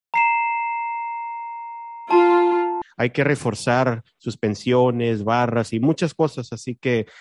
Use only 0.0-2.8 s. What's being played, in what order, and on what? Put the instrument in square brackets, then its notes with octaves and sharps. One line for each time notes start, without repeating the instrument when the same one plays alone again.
[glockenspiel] A#5 C7 E7
[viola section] F4 [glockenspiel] A5